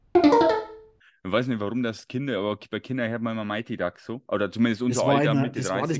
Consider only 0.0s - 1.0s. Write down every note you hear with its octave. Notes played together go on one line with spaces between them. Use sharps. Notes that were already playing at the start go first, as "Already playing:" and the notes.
F4
D4
A#4
E4
A4